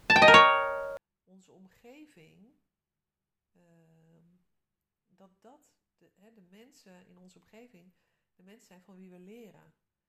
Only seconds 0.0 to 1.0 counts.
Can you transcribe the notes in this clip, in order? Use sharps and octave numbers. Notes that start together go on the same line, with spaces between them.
A5
G5
D#5
A#4
C#5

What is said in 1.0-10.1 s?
onze omgeving, ehm, dat dat, de, hè, de mensen in onze omgeving, de mensen zijn van wie we leren.